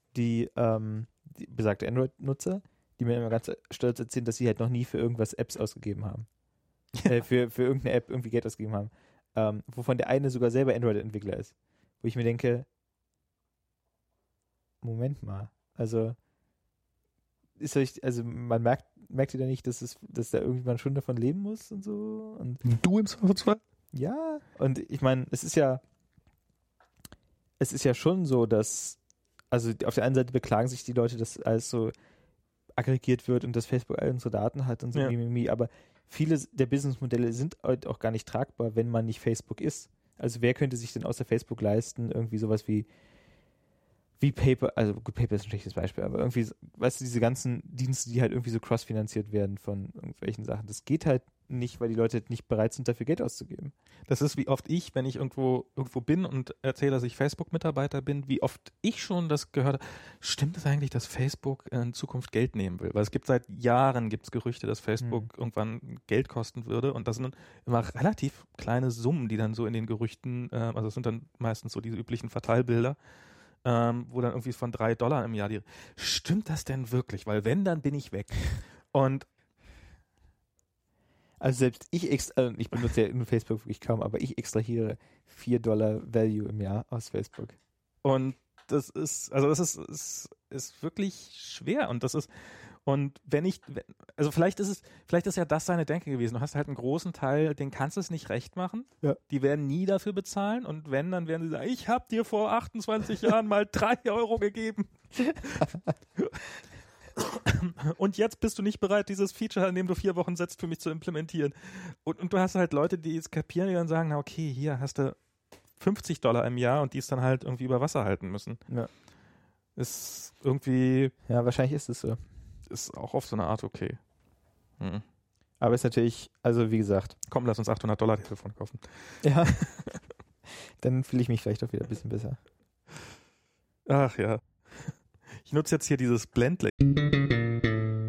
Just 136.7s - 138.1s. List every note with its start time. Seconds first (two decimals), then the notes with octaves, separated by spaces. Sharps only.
136.81 C#3
136.97 D3
137.13 C#3
137.30 A#2
137.64 A2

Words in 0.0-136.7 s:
die, ähm, die besagte Android-Nutzer, die mir immer ganz stolz erzählen, dass sie halt noch nie für irgendwas Apps ausgegeben haben. Äh, für, für irgendeine App irgendwie Geld ausgegeben haben. Ähm, wovon der eine sogar selber Android-Entwickler ist. Wo ich mir denke, Moment mal, also ist euch, also man merkt, merkt ihr da nicht, dass es, dass da irgendjemand schon davon leben muss und so? Und Du im Zweifelsfall? ja, und ich meine, es ist ja, es ist ja schon so, dass, also auf der einen Seite beklagen sich die Leute, dass alles so aggregiert wird und dass Facebook all unsere Daten hat und so, Ja. aber viele der Businessmodelle sind halt auch gar nicht tragbar, wenn man nicht Facebook ist. Also wer könnte sich denn außer Facebook leisten, irgendwie sowas wie wie Paper, also gut, Paper ist ein schlechtes Beispiel, aber irgendwie, weißt du, diese ganzen Dienste, die halt irgendwie so crossfinanziert werden von irgendwelchen Sachen, das geht halt nicht, weil die Leute nicht bereit sind, dafür Geld auszugeben. Das ist wie oft ich, wenn ich irgendwo irgendwo bin und erzähle, dass ich Facebook-Mitarbeiter bin, wie oft ich schon das gehört habe. Stimmt es eigentlich, dass Facebook in Zukunft Geld nehmen will? Weil es gibt seit Jahren gibt's Gerüchte, dass Facebook irgendwann Geld kosten würde und das sind immer relativ kleine Summen, die dann so in den Gerüchten, äh, also es sind dann meistens so diese üblichen Verteilbilder, ähm, wo dann irgendwie von drei Dollar im Jahr die. Stimmt das denn wirklich? Weil wenn, dann bin ich weg. Und Also selbst ich extra, ich benutze ja nur Facebook wirklich kaum, aber ich extrahiere 4 Dollar Value im Jahr aus Facebook. Und das ist, also das ist, ist, ist wirklich schwer und das ist, und wenn ich, also vielleicht ist es, vielleicht ist ja das seine Denke gewesen. Du hast halt einen großen Teil, den kannst du es nicht recht machen. Ja. Die werden nie dafür bezahlen und wenn, dann werden sie sagen, ich habe dir vor 28 Jahren mal drei Euro gegeben. Und jetzt bist du nicht bereit, dieses Feature, in dem du vier Wochen setzt, für mich zu implementieren. Und, und du hast halt Leute, die es kapieren, die dann sagen, na okay, hier hast du 50 Dollar im Jahr und die es dann halt irgendwie über Wasser halten müssen. Ja. Ist irgendwie, Ja, wahrscheinlich ist es so. ist auch auf so eine Art okay. Hm. Aber ist natürlich, also wie gesagt, Komm, lass uns 800 Dollar Telefon kaufen. ja. Dann fühle ich mich vielleicht auch wieder ein bisschen besser. Ach ja. Ich nutze jetzt hier dieses Blendle.